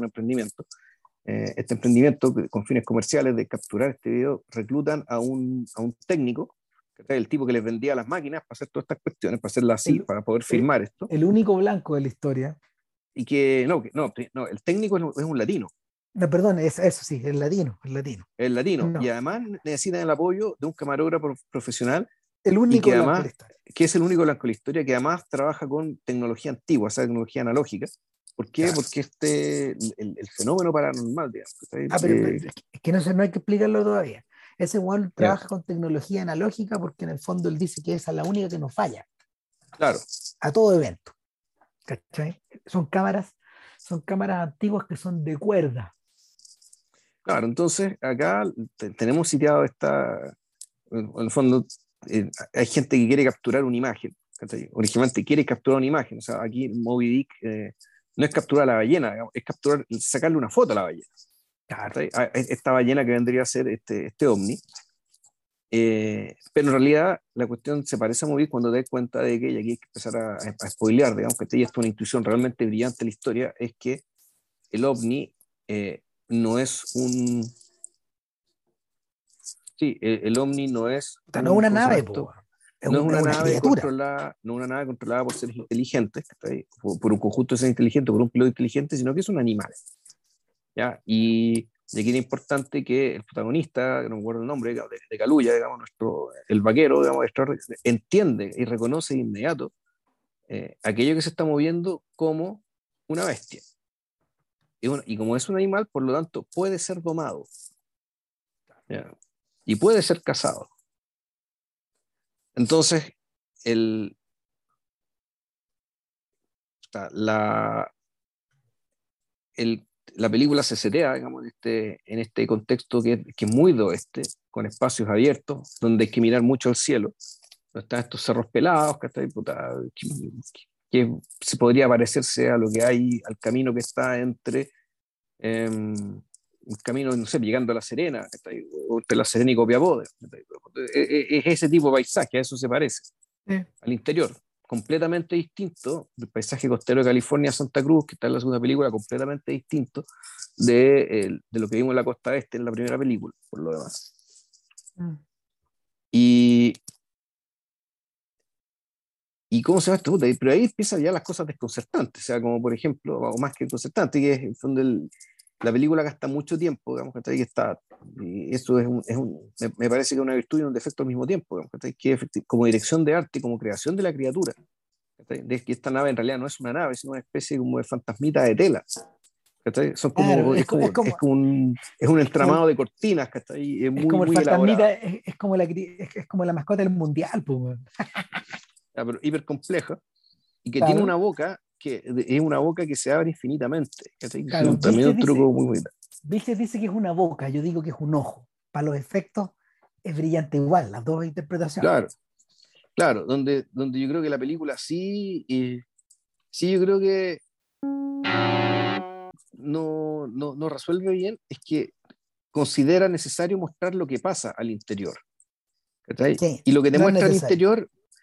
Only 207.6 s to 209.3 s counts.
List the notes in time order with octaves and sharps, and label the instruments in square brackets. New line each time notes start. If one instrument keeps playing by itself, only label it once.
[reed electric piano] C#4
[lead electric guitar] G2 [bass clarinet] A#2 [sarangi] F#3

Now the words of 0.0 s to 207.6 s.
emprendimiento. Eh, este emprendimiento con fines comerciales de capturar este video, reclutan a un, a un técnico, el tipo que les vendía las máquinas para hacer todas estas cuestiones, para hacerlas así, para poder filmar esto. El único blanco de la historia. Y que, no, no, no el técnico es, es un latino. No, perdón, es, eso sí, el latino, el latino. El latino. Y además necesitan el apoyo de un camarógrafo profesional. El único que además, que es el único blanco de la historia, que además trabaja con tecnología antigua, o sea, tecnología analógica. ¿Por qué? Porque este, el, fenómeno paranormal, digamos. Ah, pero, eh, es que no, no hay que explicarlo todavía. Ese Juan trabaja con tecnología analógica porque en el fondo él dice que esa es la única que nos falla. Claro. A todo evento. ¿Cachai? Son cámaras, son cámaras antiguas que son de cuerda. Claro, entonces acá tenemos sitiado esta, en el fondo, eh, hay gente que quiere capturar una imagen, originalmente quiere capturar una imagen, o sea, aquí Moby Dick eh, no es capturar a la ballena, es capturar, sacarle una foto a la ballena. Esta ballena que vendría a ser este, este ovni. Eh, pero en realidad la cuestión se parece a Moby Dick cuando te das cuenta de que, y aquí hay que empezar a, a spoilear, digamos que esto es una intuición realmente brillante de la historia, es que el ovni no es un... Sí, el, OVNI no es... no una nave, no es una, nave controlada, no una nave controlada por seres inteligentes, por, un conjunto de seres inteligentes, por un piloto inteligente, sino que es un animal. ¿ya? Y de aquí era importante que el protagonista, no me acuerdo el nombre, de, de Caluya, digamos, nuestro, el vaquero, digamos, entiende y reconoce de inmediato eh, aquello que se está moviendo como una bestia. Y, como es un animal, por lo tanto, puede ser domado. Y puede ser cazado. Entonces, el, la, el, la película se setea, digamos, en este, en este contexto que, que, es muy de oeste, con espacios abiertos, donde hay que mirar mucho al cielo, donde están estos cerros pelados, que, está, que, que se podría parecerse a lo que hay, al camino que está entre em, un camino, no sé, llegando a La Serena, entre La Serena y Copiapó. Es ese tipo de paisaje, a eso se parece, al interior, completamente distinto del paisaje costero de California, Santa Cruz, que está en la segunda película, completamente distinto de, de lo que vimos en la costa este en la primera película, por lo demás. Mm. Y, ¿Y cómo se va esto? Pero ahí empiezan ya las cosas desconcertantes, o sea, como por ejemplo, o más que desconcertante, que es en fondo la película gasta mucho tiempo, digamos, que está, y eso es, un, es un, me, parece que es una virtud y un defecto al mismo tiempo, digamos, que como dirección de arte, como creación de la criatura, de que esta nave en realidad no es una nave, sino una especie como de fantasmita de tela. Son como, es, como, es, como, un, es un entramado de cortinas, que está ahí, es, muy, como el fantasmita, es, como la, es, como la mascota del mundial, pues. pero hiper compleja, y que tiene una boca que es una boca que se abre infinitamente. también un truco muy bonito. Dice, dice que es una boca, yo digo que es un ojo. Para los efectos es brillante igual, las dos interpretaciones. Claro, claro, donde, donde yo creo que la película sí, y sí yo creo que